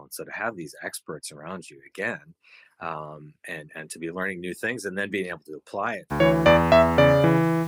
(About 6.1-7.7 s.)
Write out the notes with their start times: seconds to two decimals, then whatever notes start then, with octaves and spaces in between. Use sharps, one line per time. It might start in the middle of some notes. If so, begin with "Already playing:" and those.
Already playing: D2
6.20 E3 C#5
6.46 E2 D5
6.72 E2 E5
6.98 C#3 D5
7.24 E3